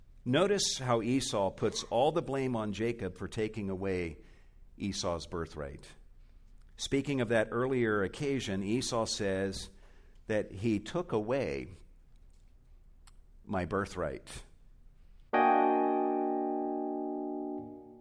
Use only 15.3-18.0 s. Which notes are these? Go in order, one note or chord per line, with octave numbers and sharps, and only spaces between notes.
A#3 D4 F#4 D#5 G5 G#5